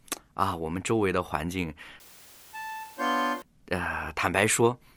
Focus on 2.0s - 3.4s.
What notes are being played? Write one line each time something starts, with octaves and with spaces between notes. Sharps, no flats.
A5
B3 D4 F4 C#5 C6 G6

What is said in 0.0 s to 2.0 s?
啊，我们周围的环境，